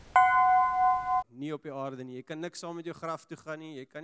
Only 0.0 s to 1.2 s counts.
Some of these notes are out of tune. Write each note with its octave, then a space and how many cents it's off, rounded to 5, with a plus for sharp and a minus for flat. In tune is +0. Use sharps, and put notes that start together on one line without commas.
F#5 +0 C6 -30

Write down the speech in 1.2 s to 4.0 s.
nie op die aarde nie. Jy kan niks saam met jou graf toe gaan nie. Jy kan